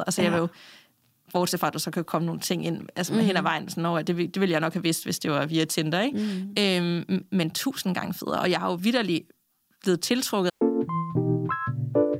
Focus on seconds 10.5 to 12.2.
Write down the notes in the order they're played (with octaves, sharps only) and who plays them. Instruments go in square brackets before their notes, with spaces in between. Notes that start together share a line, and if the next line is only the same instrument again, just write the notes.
[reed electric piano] A#3 C#4 F4 A4
E3 C6
B2 E3 D#4 G4
C6 E6 G#6
A#2 C#3
D4 F4 A4 B4 D5